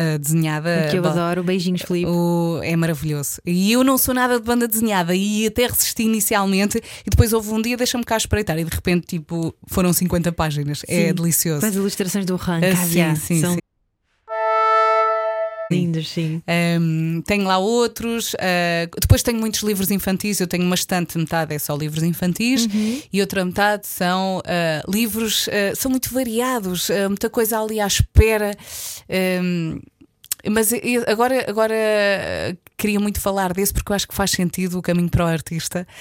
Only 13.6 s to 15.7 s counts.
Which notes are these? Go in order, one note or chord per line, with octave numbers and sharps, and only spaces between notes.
A4 E5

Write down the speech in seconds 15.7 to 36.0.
lindos, sim. Um, tenho lá outros. uh, depois tenho muitos livros infantis. Eu tenho uma estante, metade é só livros infantis e outra metade são uh, livros. uh, são muito variados, muita coisa ali à espera. Um, mas agora, agora queria muito falar desse porque eu acho que faz sentido o caminho para o artista.